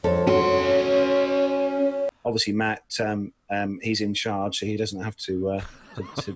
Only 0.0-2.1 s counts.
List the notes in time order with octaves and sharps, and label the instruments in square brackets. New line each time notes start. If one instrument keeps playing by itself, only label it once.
[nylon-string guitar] F2 A4 [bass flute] C#5
[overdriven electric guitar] C#4 C6 [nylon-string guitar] F#4